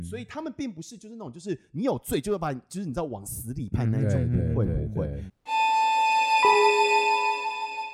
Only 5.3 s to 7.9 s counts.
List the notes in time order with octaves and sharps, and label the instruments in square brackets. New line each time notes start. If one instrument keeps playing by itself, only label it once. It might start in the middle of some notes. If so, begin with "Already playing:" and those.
[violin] A5 D#7
[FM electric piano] G#4 B5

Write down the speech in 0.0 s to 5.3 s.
所以他们并不是就是那种就是你有罪就要把就是你知道往死里判那种，不会不会。